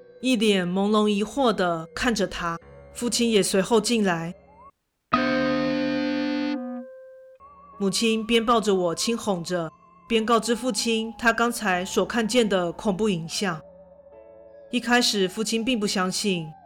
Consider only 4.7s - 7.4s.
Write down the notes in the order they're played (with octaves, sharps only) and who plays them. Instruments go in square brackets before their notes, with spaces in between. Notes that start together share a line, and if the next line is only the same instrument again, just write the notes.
[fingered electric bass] B3 [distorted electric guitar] D4 E5 [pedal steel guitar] C5 D#6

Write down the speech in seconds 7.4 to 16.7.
母亲边抱着我轻哄着，边告知父亲他刚才所看见的恐怖影像。一开始，父亲并不相信，